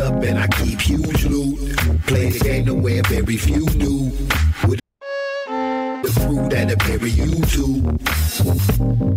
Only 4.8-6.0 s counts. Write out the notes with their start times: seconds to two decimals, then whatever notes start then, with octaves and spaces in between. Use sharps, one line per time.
5.04 C#5
5.49 C4 A4